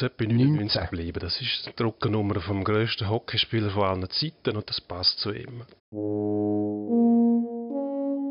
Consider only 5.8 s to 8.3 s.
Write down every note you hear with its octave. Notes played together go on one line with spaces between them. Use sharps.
G#2
A#3
C#4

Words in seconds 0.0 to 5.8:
sollte bei 99 bleiben. Das ist die Druckernummer vom grössten Hockeyspieler von allen Zeiten und das passt zu ihm.